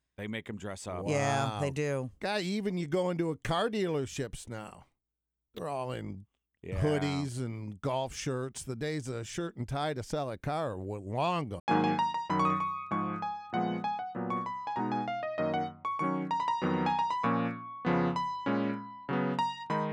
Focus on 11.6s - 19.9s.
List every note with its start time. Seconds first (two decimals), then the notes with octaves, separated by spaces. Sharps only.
11.68 G#2 D#3 F#3 A#3 G#5
11.84 G#5
11.99 A#5
12.14 A#5
12.29 F#2 D#3 F#3 B5
12.39 C#6
12.45 D#6
12.50 C#6
12.60 C#6
12.91 G#2 F3 G#3 C#6
13.22 G#5
13.53 A#2 F3 G#3 B3 F#5
13.84 G#5
13.99 F#5
14.15 A#2 F#3 B3
14.30 C#6
14.46 B5
14.67 G#5
14.76 B2 G#3 B3 D#4 A#5
14.92 G#5
15.08 F5
15.23 D#5
15.38 F#2 D#3 A#3 D#5
15.54 F#5
15.85 C#6
15.99 D#3 F#3 C#4 C#6
16.31 A#5
16.40 B5
16.48 A#5
16.62 F2 D#3 F#3 B3
16.86 G#5
16.99 A#5
17.10 B5
17.23 A#2 F3 A#3 C#4 C#6
17.85 F2 C#3 F3 B3
18.16 B5
18.46 A#2 G#3 C#4
19.09 C#3 F#3 B3
19.39 A#5
19.70 D#3 G#3 D#4 B5